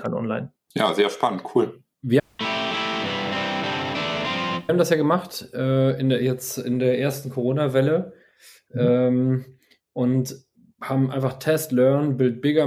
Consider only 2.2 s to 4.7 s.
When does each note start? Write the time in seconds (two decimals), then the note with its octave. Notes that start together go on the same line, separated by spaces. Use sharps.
2.41 A3 E4 G4
2.71 A3 E4 G4
3.03 G2 E3 B3
3.32 G2 E3 G3 C4
3.63 G2 D3 G3 C4
3.95 E2 D3 A3 D4
4.25 G2 F3 C4 F4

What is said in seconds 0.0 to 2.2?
kann online. Ja, sehr spannend, cool. Wir